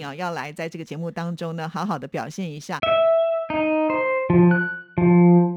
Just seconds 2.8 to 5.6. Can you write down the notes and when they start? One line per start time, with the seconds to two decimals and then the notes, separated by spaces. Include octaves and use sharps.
2.83 E5
3.50 D#4
3.90 C5
4.30 F3
4.51 F#6
4.98 F3